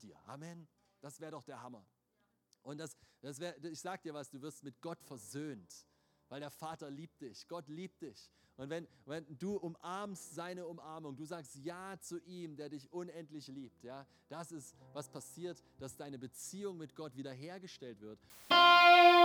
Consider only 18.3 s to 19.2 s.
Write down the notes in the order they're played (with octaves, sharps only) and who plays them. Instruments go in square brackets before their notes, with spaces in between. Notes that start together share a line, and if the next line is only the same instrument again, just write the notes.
[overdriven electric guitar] F4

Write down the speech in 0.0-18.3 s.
dir. Amen. Das wäre doch der Hammer. Und das, das wär, ich sag dir was, du wirst mit Gott versöhnt weil der Vater liebt dich. Gott liebt dich. Und wenn, wenn du umarmst seine Umarmung, du sagst Ja zu ihm, der dich unendlich liebt, ja, das ist, was passiert, dass deine Beziehung mit Gott wiederhergestellt wird.